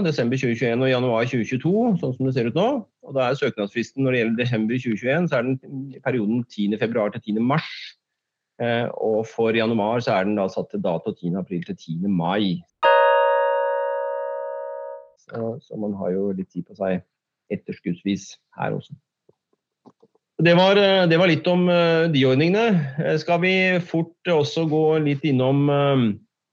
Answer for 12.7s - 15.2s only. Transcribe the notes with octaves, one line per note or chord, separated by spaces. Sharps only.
B4 C#5 D#5 A#5 D#6